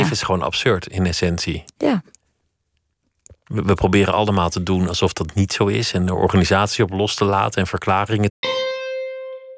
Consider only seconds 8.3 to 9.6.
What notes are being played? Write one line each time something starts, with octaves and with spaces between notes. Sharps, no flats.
C5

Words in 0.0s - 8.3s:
leven is gewoon absurd in essentie. Ja. We, we, proberen allemaal te doen alsof dat niet zo is en de organisatie op los te laten en verklaringen